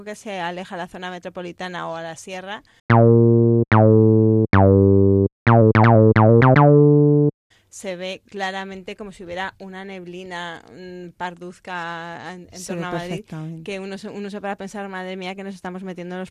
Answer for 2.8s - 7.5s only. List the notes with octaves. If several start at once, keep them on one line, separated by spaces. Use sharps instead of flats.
A#2
A2
G2
A#2
A2
A2
A#2
A2
A2
A#2
C3
D3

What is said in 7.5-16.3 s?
se ve claramente como si hubiera una neblina mm, parduzca en, en torno a Madrid que uno se, uno se para pensar madre mía que nos estamos metiendo en los